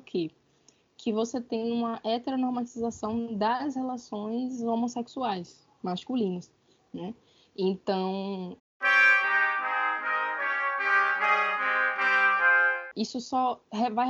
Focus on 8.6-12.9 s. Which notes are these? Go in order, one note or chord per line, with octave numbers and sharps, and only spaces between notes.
C4 G4 C#5 G5
G#3 D#4 G4
C4 D#4 G#4
G#3 C4 D#4 A#4 D#5
C#4 G4 C#5
G#3 C#4 G4
G3 C#4 G#4 D#5
G#3 C4 G4
G3 C4 G4
F4 G#4 C5 G5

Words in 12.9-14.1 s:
isso só vai